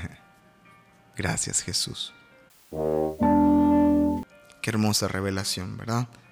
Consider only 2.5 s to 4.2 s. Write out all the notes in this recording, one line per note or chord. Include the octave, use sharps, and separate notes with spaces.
D#2
E1 D4 A5